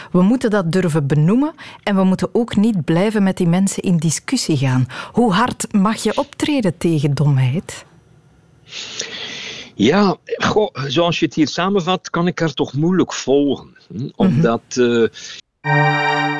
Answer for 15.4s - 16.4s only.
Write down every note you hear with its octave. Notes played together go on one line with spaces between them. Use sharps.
D3 G5 A#5 A#6 D7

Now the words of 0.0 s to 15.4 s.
We moeten dat durven benoemen en we moeten ook niet blijven met die mensen in discussie gaan. Hoe hard mag je optreden tegen domheid? Ja, goh, zoals je het hier samenvat, kan ik haar toch moeilijk volgen. Hm? Omdat, eh,